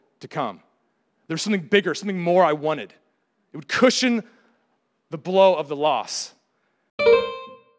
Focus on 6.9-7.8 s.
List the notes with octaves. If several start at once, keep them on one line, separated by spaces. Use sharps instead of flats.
D5
A#4
C5